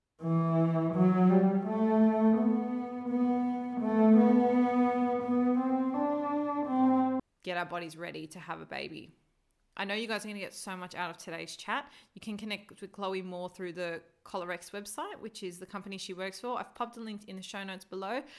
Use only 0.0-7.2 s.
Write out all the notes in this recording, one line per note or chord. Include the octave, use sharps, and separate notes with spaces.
E3
F#3
G3
A3
B3
B3
A3
B3
B3
C4
D4
C4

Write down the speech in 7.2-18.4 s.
get our bodies ready to have a baby. I know you guys are going to get so much out of today's chat. You can connect with Chloe more through the Kolorex website, which is the company she works for. I've popped a link in the show notes below,